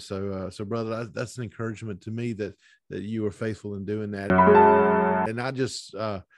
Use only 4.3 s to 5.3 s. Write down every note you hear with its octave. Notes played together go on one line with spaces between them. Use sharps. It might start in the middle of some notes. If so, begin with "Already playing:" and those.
Already playing: F#2 F#3
B5
G#3
A5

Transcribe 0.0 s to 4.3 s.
So uh so brother that's an encouragement to me that that you are faithful in doing that.